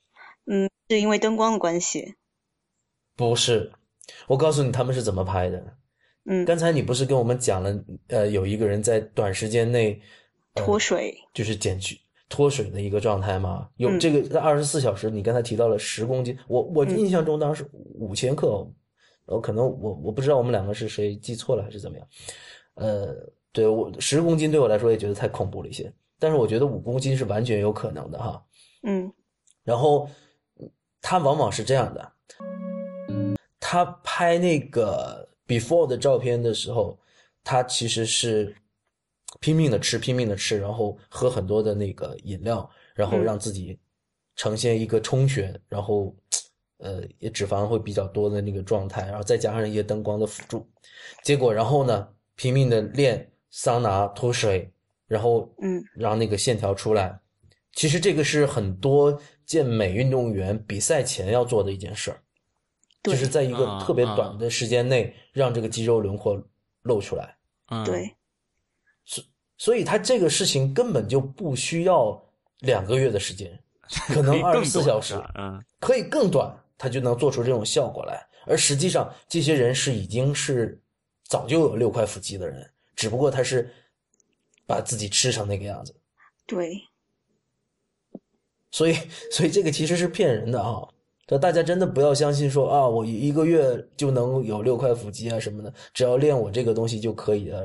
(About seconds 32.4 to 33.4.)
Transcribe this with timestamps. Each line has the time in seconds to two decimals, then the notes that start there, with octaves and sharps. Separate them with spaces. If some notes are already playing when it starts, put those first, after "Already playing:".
Already playing: F#3 A3 C#5
33.08 A2 G3 D4